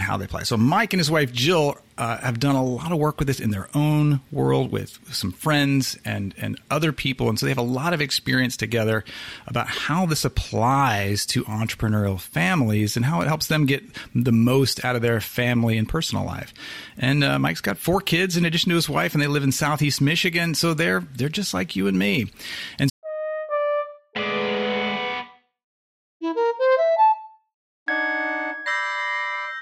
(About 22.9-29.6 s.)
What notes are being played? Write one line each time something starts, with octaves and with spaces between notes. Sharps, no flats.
D#5
D5
G#3 A3 B3 G#4 B4 D5
E4
A#4
C5
E5
A5
D4 D#4 F#5 G#6
D5 B5 E6 G6 A#6 C7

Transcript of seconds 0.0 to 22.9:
how they play. So Mike and his wife Jill uh, have done a lot of work with this in their own world with some friends and and other people, and so they have a lot of experience together about how this applies to entrepreneurial families and how it helps them get the most out of their family and personal life. And uh, Mike's got four kids in addition to his wife, and they live in Southeast Michigan, so they're they're just like you and me. And